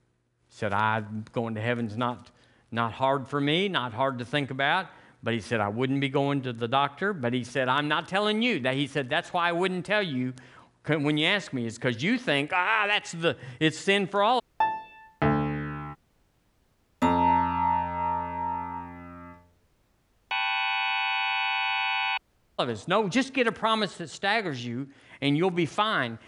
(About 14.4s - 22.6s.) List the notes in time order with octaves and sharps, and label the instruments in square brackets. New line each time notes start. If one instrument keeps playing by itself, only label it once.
[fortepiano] A5
D2
[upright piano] F2 [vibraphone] A5 A#5
[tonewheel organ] G5 A5 B5 C#6 D#6 F#6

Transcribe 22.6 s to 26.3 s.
of us. No, just get a promise that staggers you and you'll be fine.